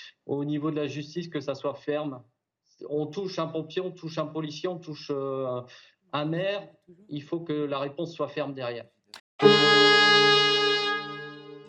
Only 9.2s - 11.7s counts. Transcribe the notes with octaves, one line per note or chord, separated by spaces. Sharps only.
D3 G#3 G#4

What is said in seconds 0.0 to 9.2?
Au niveau de la justice, que ça soit ferme. On touche un pompier, on touche un policier, on touche euh, un maire. Il faut que la réponse soit ferme derrière.